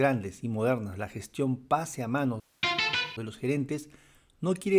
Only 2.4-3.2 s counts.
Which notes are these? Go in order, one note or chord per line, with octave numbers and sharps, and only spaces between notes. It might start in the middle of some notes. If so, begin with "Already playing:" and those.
F4
A4
B4